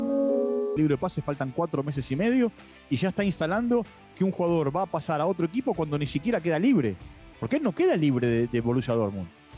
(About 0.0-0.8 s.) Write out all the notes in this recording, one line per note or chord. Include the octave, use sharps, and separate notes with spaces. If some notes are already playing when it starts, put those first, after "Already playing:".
Already playing: A#3 C#4
C#5
B3 G#4
G#4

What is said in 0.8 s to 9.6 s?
libro de pases, faltan cuatro meses y medio, y ya está instalando que un jugador va a pasar a otro equipo cuando ni siquiera queda libre. Porque él no queda libre de, de Borussia Dortmund.